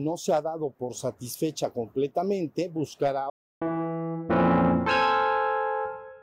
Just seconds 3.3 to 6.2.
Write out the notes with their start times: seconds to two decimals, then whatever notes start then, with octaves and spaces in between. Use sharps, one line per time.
3.62 E3
4.29 F2 A#2 E3 C4 C#4 B4
4.86 A4 C5 G#5 E6 F6 G#6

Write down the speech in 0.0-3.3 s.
no se ha dado por satisfecha completamente, buscará